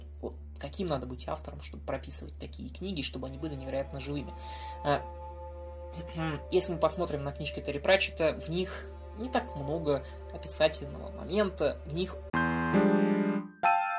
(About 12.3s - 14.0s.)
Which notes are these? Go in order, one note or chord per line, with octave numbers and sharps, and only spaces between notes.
E2 C6 G6
F3 G3 G#3 D4
F5 G5 A5 E6 D#7